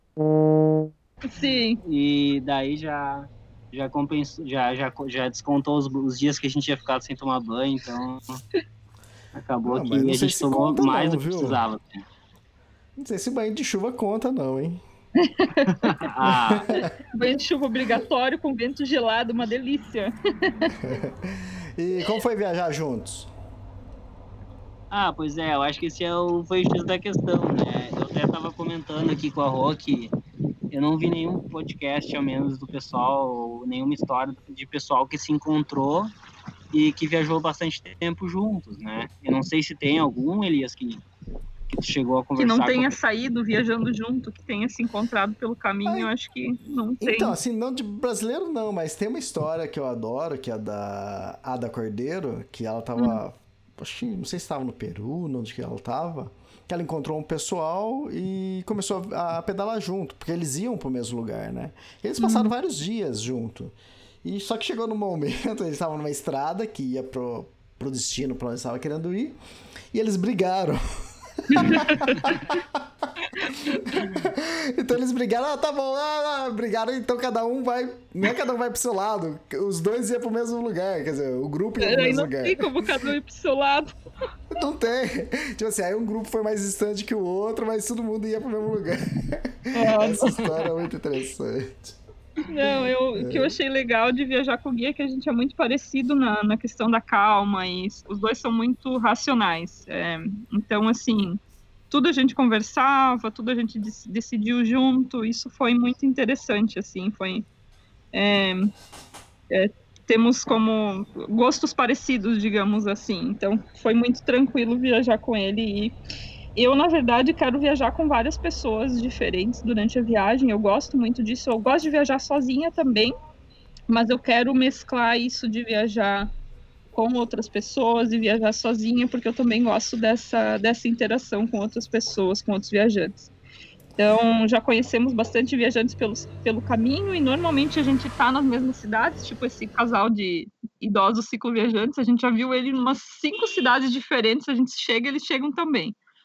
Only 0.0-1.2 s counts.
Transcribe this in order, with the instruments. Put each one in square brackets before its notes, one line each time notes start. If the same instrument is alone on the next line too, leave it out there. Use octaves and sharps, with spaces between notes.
[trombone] D#3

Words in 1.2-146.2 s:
Sim. E daí já já compensou, já, já, já descontou os, os, dias que a gente ia ficar sem tomar banho, então acabou não, que a gente tomou mais não, do que viu? precisava. Não sei se banho de chuva conta, não, hein? ah. banho de chuva obrigatório com vento gelado, uma delícia. e como foi viajar juntos? Ah, pois é, eu acho que esse é o, foi o X da questão, né? Eu até tava comentando aqui com a Rock eu não vi nenhum podcast, ao menos do pessoal, nenhuma história de pessoal que se encontrou e que viajou bastante tempo juntos, né? Eu não sei se tem algum, Elias, que, que chegou a conversar. Que não tenha com... saído viajando junto, que tenha se encontrado pelo caminho, Ai, eu acho que não tem. Então, assim, não de brasileiro não, mas tem uma história que eu adoro, que é da Ada Cordeiro, que ela tava. Hum. Acho que, não sei se estava no Peru, onde que ela estava que ela encontrou um pessoal e começou a, pedalar junto, porque eles iam para o mesmo lugar, né? Eles passaram uhum. vários dias junto. E só que chegou no momento, eles estavam numa estrada que ia pro, pro destino para onde eles estavam querendo ir, e eles brigaram. então eles brigaram, ah, tá bom, ah, ah, brigaram, então cada um vai, não é cada um vai pro seu lado, os dois iam pro mesmo lugar, quer dizer, o grupo ia pro mesmo não lugar. Não tem como cada um ir pro seu lado. Não tem. Tipo assim, aí um grupo foi mais distante que o outro, mas todo mundo ia pro mesmo lugar. É. Essa história é muito interessante. Não, eu, o que eu é. achei legal de viajar com o guia é que a gente é muito parecido na, na questão da calma e os dois são muito racionais. É, então, assim, tudo a gente conversava, tudo a gente decidiu junto, isso foi muito interessante, assim, foi... É, é, temos como gostos parecidos, digamos assim, então foi muito tranquilo viajar com ele e eu, na verdade, quero viajar com várias pessoas diferentes durante a viagem. Eu gosto muito disso. Eu gosto de viajar sozinha também, mas eu quero mesclar isso de viajar com outras pessoas e viajar sozinha, porque eu também gosto dessa, dessa interação com outras pessoas, com outros viajantes. Então, já conhecemos bastante viajantes pelo, pelo caminho e normalmente a gente está nas mesmas cidades, tipo esse casal de idosos cicloviajantes, a gente já viu ele em umas cinco cidades diferentes, a gente chega, eles chegam também.